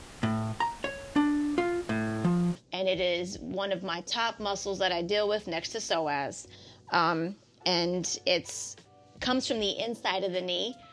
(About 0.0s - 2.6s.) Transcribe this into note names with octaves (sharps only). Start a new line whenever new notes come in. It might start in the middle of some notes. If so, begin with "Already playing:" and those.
A2
A#5
C#5
D4
F4
A2
F3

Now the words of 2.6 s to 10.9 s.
and it is one of my top muscles that I deal with next to psoas. Um, and it's comes from the inside of the knee,